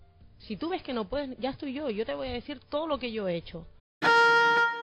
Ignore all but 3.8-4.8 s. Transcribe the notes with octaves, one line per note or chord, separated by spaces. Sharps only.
A#4